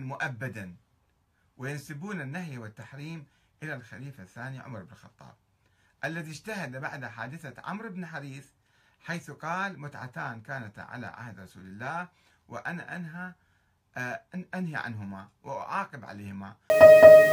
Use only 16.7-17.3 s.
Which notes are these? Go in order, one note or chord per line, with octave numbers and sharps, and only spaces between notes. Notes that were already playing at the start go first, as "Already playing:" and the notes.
Already playing: D#5
D#5
D#5